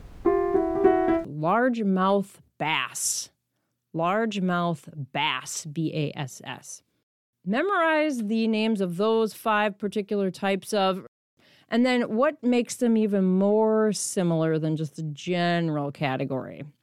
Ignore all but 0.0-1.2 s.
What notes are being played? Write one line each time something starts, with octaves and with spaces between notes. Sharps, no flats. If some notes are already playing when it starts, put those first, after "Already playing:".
F4 G4
E4 F#4
G4
E4 F#4
E4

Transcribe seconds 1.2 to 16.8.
largemouth bass. Largemouth bass, B A S S. Memorize the names of those five particular types of, and then what makes them even more similar than just a general category.